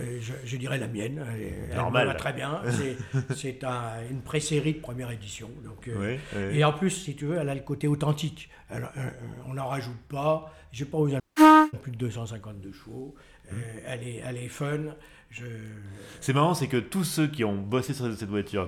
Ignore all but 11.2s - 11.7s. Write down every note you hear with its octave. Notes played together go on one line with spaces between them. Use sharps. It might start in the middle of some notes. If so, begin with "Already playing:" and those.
D#4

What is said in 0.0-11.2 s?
je- je dirais la mienne. Elle, Normal. me va très bien. C'est- C'est un- une pré-série de première édition. Donc, euh, Oui. Et en plus, si tu veux, elle a le côté authentique. Elle- euh, on n'en rajoute pas. J'ai pas besoin